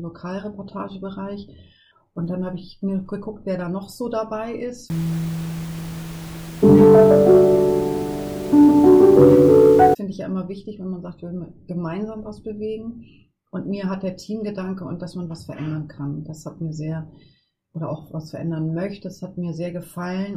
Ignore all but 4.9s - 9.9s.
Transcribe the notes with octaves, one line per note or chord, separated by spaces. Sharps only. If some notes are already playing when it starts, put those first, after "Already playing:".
Already playing: E3
G2 D3 A4
A4
E5
D5
F#4
D4
D4
F#4
G4
F#2 D3 B4
A4
F#5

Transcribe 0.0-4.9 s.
Lokalreportagebereich. Und dann habe ich mir geguckt, wer da noch so dabei ist.